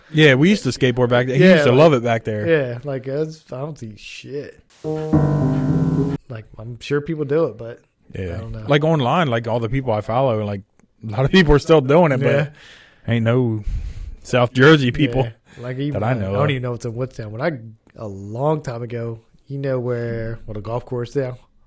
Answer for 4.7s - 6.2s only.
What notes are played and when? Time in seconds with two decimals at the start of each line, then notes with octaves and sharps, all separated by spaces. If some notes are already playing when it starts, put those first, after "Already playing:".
4.84 D#3
5.13 G1
5.41 C3
5.69 E1
5.97 C#3